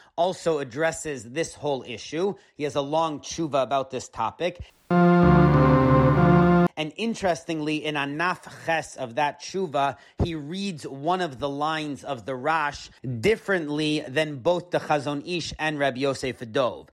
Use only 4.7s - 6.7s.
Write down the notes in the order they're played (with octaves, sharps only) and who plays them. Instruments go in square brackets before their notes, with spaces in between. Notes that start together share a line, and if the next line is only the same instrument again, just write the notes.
[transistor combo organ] F3
D2
C3
D2
F3